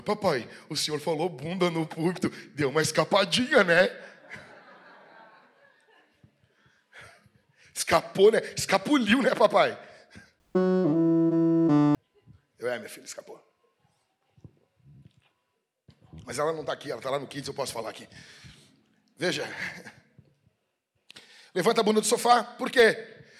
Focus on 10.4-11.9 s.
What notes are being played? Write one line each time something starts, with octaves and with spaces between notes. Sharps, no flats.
F#3
D3
E3
E3
D3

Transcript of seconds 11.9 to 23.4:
Eu, é, minha filha, escapou. Mas ela não está aqui, ela está lá no Kids, eu posso falar aqui. Veja. Levanta a bunda do sofá, por quê?